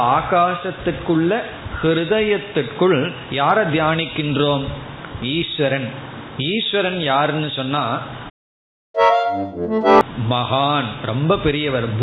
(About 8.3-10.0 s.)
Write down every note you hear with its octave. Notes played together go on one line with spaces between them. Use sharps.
A#4 C#5 E5
F5
G2
F2
A3
A3 D4 G4 B4 E5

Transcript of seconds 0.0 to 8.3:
ஆகாசத்துக்குள்ள ஹிருதயத்திற்குள் யாரை தியானிக்கின்றோம்? ஈஸ்வரன். ஈஸ்வரன் யாருன்னு சொன்னா